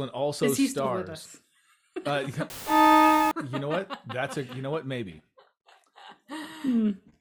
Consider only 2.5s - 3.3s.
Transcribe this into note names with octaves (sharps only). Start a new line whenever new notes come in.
D#4 A5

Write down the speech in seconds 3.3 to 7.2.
you know what? That's a. You know what? Maybe. Hmm.